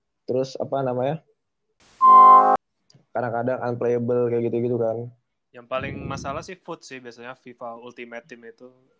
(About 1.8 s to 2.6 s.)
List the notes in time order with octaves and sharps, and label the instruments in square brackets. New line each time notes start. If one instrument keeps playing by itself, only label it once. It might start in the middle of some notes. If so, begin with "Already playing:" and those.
[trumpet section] G#3 C4 F#4 C6